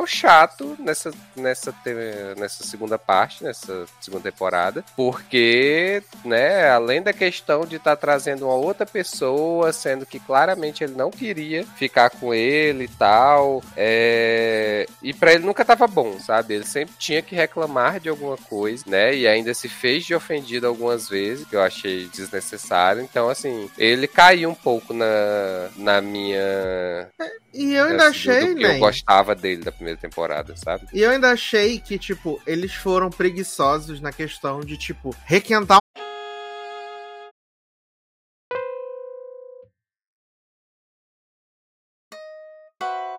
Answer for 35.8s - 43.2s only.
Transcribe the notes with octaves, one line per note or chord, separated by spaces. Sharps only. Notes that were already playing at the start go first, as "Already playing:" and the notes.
G#4 F5
B4 C5
D#5
F#4 B4 C5 E5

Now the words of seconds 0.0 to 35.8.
chato nessa, nessa, nessa segunda parte, nessa segunda temporada, porque, né, além da questão de estar trazendo uma outra pessoa, sendo que claramente ele não queria ficar com ele e tal, é, e pra ele nunca tava bom, sabe? Ele sempre tinha que reclamar de alguma coisa, né, e ainda se fez de ofendido algumas vezes, que eu achei desnecessário, então, assim, ele caiu um pouco na, na minha E eu ainda assim, achei, do que eu né? gostava dele da primeira temporada, sabe? E eu ainda achei que, tipo, eles foram preguiçosos na questão de, tipo, requentar